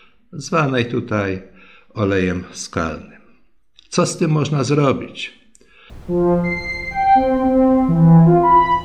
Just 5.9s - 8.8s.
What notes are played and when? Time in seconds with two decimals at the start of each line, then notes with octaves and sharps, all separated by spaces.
6.08 F3
6.44 C7
6.91 G5
7.15 C4
7.43 C4
7.88 E3
8.26 F4
8.43 B5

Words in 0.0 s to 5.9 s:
zwanej tutaj olejem skalnym. Co z tym można zrobić?